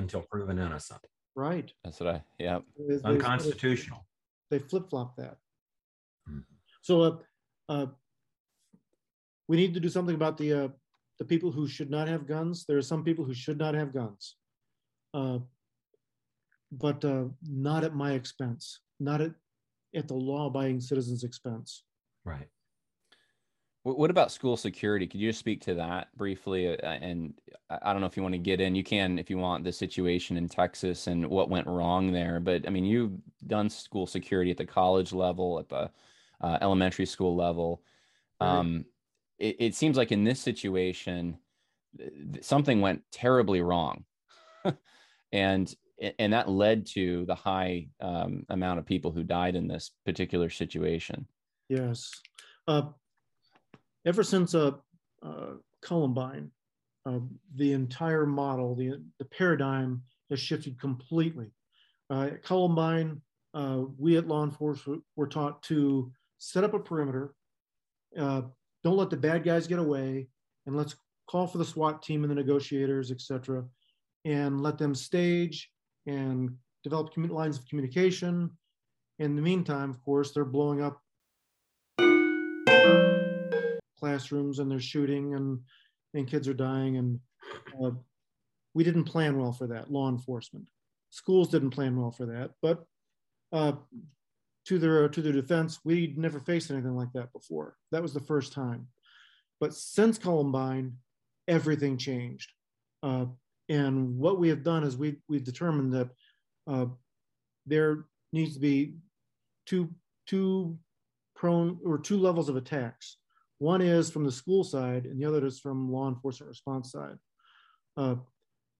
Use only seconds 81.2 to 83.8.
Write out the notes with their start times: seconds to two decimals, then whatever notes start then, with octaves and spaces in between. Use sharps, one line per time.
81.99 D#4 F4 F#5
82.67 C5 F#5 A5
82.84 F3 G3 E4
83.52 A#4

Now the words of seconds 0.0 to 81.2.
until proven innocent. Right. That's what I, yeah. They- they- Unconstitutional. They flip flop that. Mhm. So uh, uh, we need to do something about the uh, the people who should not have guns. There are some people who should not have guns, uh, but uh, not at my expense, not at at the law-abiding citizens' expense. Right. What, about school security? Could you just speak to that briefly? Uh, and I I don't know if you want to get in. You can if you want the situation in Texas and what went wrong there. But I mean, you've done school security at the college level, at the uh, elementary school level. Right. Um, it, it seems like in this situation, th- th- something went terribly wrong, and and that led to the high um, amount of people who died in this particular situation. Yes. Uh, ever since uh, uh, Columbine, uh, the entire model, the, the paradigm has shifted completely. Uh, at Columbine, uh, we at law enforcement were taught to set up a perimeter, uh, don't let the bad guys get away, and let's call for the SWAT team and the negotiators, et cetera, and let them stage and develop lines of communication. In the meantime, of course, they're blowing up